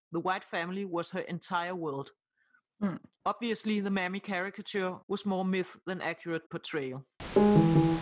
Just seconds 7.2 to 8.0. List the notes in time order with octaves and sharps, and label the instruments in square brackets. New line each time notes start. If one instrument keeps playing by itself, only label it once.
[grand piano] G#3
E3
E3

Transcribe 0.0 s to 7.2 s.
The white family was her entire world. Mm. Obviously, the mammy caricature was more myth than accurate portrayal.